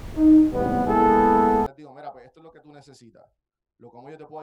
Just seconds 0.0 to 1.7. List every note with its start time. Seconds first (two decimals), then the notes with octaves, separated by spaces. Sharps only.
0.16 D#4
0.53 A1 G#2 C3 G3 B3
0.86 G#3 A#3 B3 E4 G#4 A4